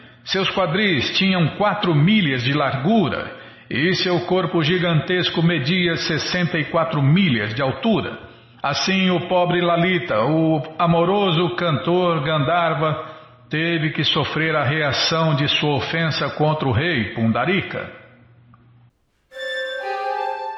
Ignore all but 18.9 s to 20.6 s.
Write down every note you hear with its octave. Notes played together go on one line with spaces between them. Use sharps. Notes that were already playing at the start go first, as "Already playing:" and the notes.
C5 C#5 A6
G4 G#4 G#5
A5